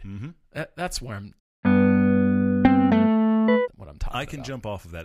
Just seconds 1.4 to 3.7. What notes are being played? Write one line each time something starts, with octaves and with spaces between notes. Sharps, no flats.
G2 B3
C4
A3
B4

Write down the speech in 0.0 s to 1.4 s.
Mm-hmm. That, that's where I'm.